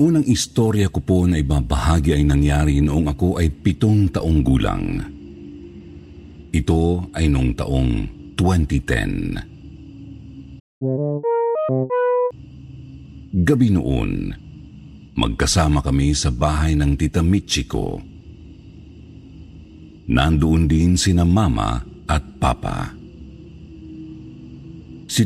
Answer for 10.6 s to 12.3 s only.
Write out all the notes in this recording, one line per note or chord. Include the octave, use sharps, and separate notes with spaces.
C3
D3
A#4
D#5
C3
B4